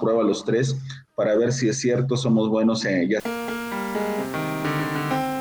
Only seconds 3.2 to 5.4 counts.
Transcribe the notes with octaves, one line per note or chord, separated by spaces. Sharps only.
A#3
A#3
G3
G#3
C3
D#3
D3
D3
D3
C4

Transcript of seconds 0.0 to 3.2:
prueba los tres para ver si es cierto, somos buenos ya